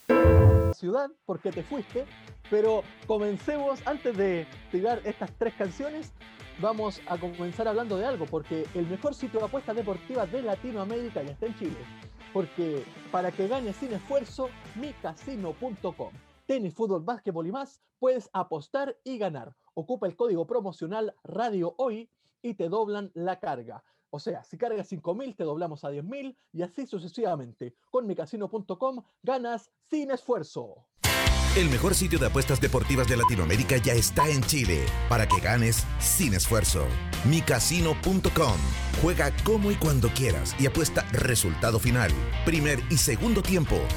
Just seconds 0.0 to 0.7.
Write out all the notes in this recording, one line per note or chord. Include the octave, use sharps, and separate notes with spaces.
E4 A4 C5
E2
G2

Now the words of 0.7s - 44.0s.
ciudad porque te fuiste, pero comencemos, antes de tirar estas tres canciones, vamos a comenzar hablando de algo, porque el mejor sitio de apuestas deportivas de Latinoamérica ya está en Chile. Porque para que ganes sin esfuerzo, micasino.com. Tenis, fútbol, básquetbol y más, puedes apostar y ganar ocupa el código promocional Radio Hoy y te doblan la carga. O sea, si cargas 5.000, te doblamos a 10.000 y así sucesivamente. Con micasino.com ganas sin esfuerzo. El mejor sitio de apuestas deportivas de Latinoamérica ya está en Chile para que ganes sin esfuerzo. micasino.com. Juega como y cuando quieras y apuesta resultado final, primer y segundo tiempo,